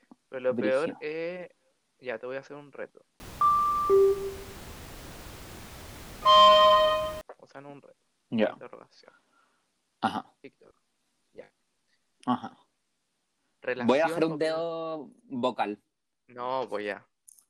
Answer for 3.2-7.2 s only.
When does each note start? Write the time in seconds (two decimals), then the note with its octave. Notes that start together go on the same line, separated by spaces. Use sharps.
3.41 D6
3.90 G4
6.26 D#5 C6